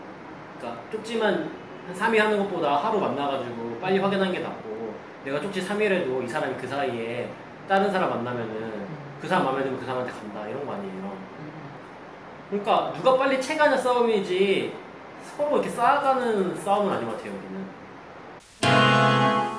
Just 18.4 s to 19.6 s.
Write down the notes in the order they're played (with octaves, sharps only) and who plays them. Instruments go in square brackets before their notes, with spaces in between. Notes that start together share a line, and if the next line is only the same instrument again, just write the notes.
[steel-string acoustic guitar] C3 [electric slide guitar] G#3 B3 F4 [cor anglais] A3 [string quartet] G#4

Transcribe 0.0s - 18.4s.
그러니까 쪽지만 한 3일 하는 것보다 하루 만나가지고 빨리 확인하는 게 낫고 내가 쪽지 3일 해도 이 사람이 그 사이에 다른 사람 만나면은 그 사람 마음에 들면 그 사람한테 간다 이런 거 아니에요. 그러니까 누가 빨리 채가냐 싸움이지 서로 이렇게 쌓아가는 싸움은 아닌 것 같아요 여기는.